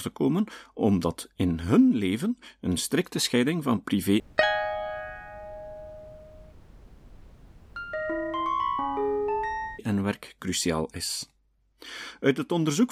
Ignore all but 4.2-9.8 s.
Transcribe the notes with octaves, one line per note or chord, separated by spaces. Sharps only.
D#5 F#5 G#5
F6
D#5
E4
C6
C#6
B5
C#4
G#4
A5
A#6